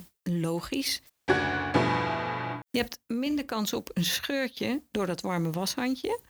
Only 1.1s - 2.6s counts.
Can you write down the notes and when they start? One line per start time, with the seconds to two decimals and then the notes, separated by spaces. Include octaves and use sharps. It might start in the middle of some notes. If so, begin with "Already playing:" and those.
1.28 F#1 D2 D4 F#4 G#6
1.74 E2 G2 B2 F3 A3 D4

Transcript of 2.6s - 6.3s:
Je hebt minder kans op een scheurtje door dat warme washandje.